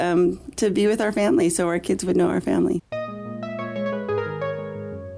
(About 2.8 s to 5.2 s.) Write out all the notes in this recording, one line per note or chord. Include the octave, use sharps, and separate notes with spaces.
A#2 D#5
G#3
A#2
A#2 E5
A#2 C#5
G#3 C#5
C#5
G#3 B4
G#2 G#4
A#4
D#3
G#2 C#5
G#3
G#2
F#2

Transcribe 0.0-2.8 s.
um, to be with our family, so our kids would know our family.